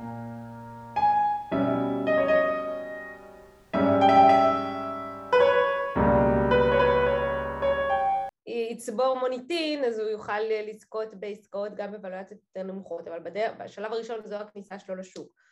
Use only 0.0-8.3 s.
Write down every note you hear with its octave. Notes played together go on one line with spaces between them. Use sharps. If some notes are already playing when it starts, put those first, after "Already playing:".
Already playing: A#2 A#3
G#5
B2 G3 C#4 E5
D#5
C#5
D#5
G#2 G3 C#4 E5
G5
E5
G5
E5
B4
C#5
C#2 B2 G3 A#3
B4
C#5
B4
C#5
C#5
G5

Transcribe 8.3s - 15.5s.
יצבור מוניטין אז הוא יוכל לזכות בעסקאות גם בוולואציות יותר נמוכות אבל בדרך, בשלב הראשון זו הכניסה שלו לשוק